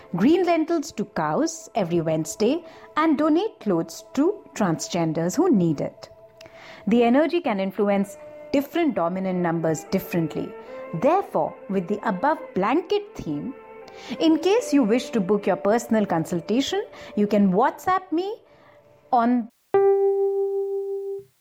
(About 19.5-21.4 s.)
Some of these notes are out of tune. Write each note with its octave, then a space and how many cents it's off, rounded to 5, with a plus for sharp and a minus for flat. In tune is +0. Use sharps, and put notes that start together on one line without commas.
G4 +10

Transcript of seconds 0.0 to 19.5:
green lentils to cows every Wednesday and donate clothes to transgenders who need it. The energy can influence different dominant numbers differently. Therefore, with the above blanket theme, in case you wish to book your personal consultation, you can WhatsApp me on